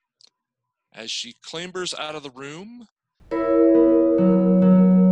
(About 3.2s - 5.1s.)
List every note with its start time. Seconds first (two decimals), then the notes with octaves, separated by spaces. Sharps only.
3.31 E4 A#4 C#5
3.74 B3
4.18 F#3
4.62 F#3